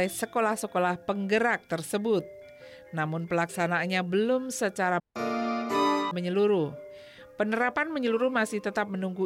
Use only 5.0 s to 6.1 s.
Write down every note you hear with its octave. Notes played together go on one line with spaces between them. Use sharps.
A#2 D3 F4 D5 D#5
G3 D4 G4 A4 B5 D#6